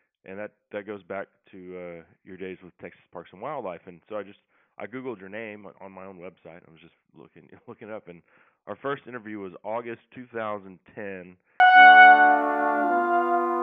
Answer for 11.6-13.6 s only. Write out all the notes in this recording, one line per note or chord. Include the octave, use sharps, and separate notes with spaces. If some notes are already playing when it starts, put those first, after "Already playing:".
Already playing: F#5
A3 D4 F#4
F5
B3 F4